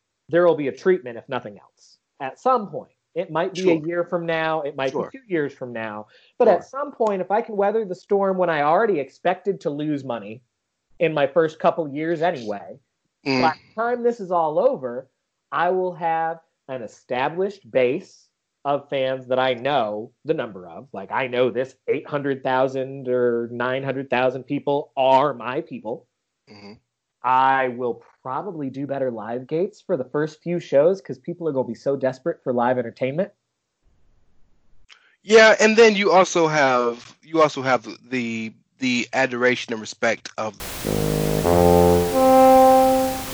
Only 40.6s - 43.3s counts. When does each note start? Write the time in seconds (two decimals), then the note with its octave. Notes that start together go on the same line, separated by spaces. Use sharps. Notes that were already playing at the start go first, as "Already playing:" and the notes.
40.84 G#1
41.43 F2
42.14 C4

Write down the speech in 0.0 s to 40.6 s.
there will be a treatment if nothing else. At some point, it might be a year from now, it might Sure. be two years from now, but Sure. at some point, if I can weather the storm when I already expected to lose money in my first couple years anyway, Mm. by the time this is all over, I will have an established base of fans that I know the number of. Like I know this 800,000 or 900,000 people are my people. Mhm. I will probably do better live gates for the first few shows because people are going to be so desperate for live entertainment. Yeah, and then you also have you also have the the adoration and respect of